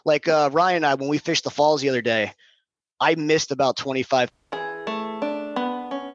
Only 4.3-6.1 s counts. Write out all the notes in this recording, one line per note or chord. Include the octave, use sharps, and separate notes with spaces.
E3 G#4
A3
D4
B3
C#4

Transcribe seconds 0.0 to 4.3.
Like uh, Ryan and I, when we fished the falls the other day, I missed about 25,